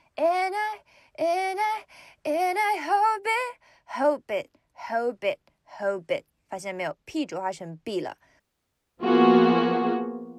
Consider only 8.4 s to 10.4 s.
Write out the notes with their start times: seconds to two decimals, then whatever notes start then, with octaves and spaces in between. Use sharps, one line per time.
9.02 F3 A#3 B3 F4 F#4 G#4